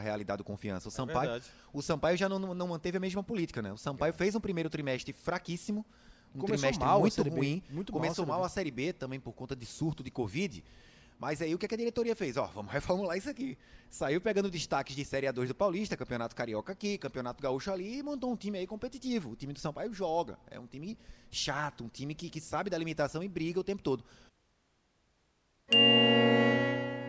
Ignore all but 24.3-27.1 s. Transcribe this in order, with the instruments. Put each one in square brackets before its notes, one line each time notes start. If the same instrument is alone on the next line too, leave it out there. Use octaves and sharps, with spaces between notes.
[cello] B2 C#4 [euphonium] A#3 [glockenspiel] F7